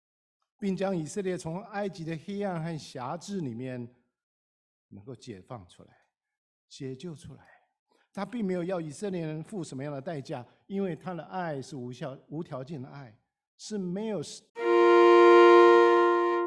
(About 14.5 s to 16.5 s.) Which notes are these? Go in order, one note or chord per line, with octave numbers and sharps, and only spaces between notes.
F4 A#4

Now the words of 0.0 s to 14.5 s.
并将以色列从埃及的黑暗和辖制里面能够解放出来、解救出来。他并没有要以色列人付什么样的代价，因为他的爱是无效、无条件的爱，是没有。